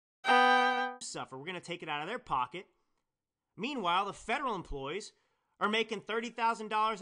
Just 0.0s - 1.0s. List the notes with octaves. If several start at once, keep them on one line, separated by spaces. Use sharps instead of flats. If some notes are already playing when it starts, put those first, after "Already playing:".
B3 G5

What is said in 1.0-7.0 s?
suffer. We're going to take it out of their pocket. Meanwhile, the federal employees are making $30,000